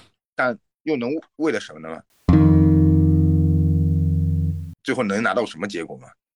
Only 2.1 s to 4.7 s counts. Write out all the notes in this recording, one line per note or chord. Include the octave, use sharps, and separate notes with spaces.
F2 D#3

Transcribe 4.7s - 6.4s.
最后能拿到什么结果吗？